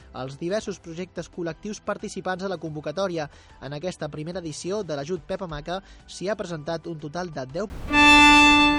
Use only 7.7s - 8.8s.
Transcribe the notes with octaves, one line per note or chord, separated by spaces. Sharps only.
D4 A5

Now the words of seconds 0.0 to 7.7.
els diversos projectes col·lectius participants a la convocatòria. En aquesta primera edició de l'ajut Pepa Maca s'hi ha presentat un total de 10